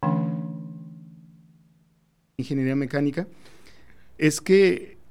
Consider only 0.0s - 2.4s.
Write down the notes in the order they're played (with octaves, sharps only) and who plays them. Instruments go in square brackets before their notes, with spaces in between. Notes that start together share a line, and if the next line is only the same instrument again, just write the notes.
[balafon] D3 E3 A3 C#4 D4 G5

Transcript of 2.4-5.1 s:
ingeniería mecánica es que